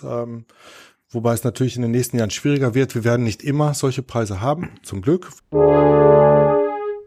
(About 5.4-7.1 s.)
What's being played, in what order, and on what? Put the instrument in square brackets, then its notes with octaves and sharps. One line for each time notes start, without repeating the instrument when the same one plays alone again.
[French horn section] D2 D3 [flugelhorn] D4 [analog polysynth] G#4